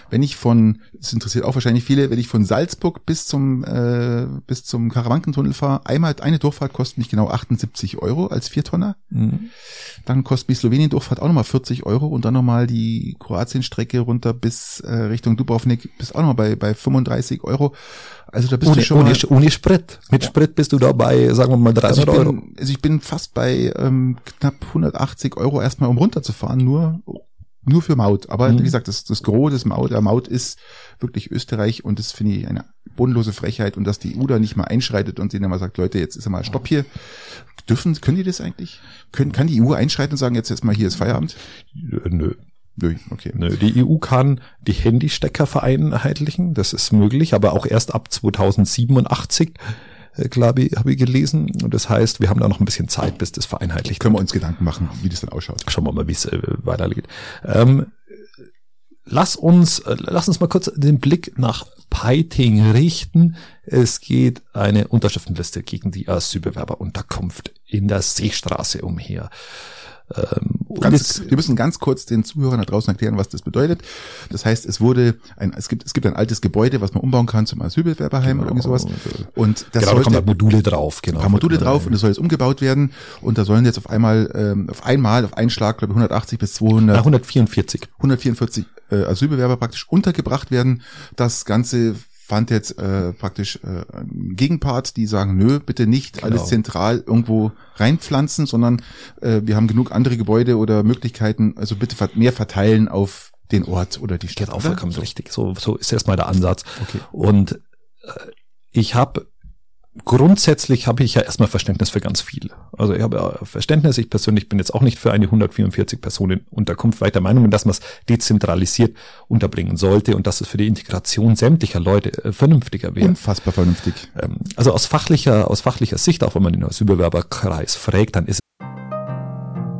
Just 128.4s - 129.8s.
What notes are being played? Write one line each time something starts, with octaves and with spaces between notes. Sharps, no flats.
C2 C3 G3 C5
C5
D#5
C2 C3 F3 C4
A#2 F3